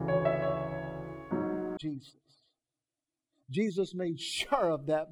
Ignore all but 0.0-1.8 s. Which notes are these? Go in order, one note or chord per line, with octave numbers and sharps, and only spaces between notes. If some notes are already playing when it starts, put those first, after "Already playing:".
Already playing: D2 C#3 E3
C#5
E5
C#5
G#2 F#3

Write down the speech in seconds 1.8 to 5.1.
Jesus. Jesus made sure of that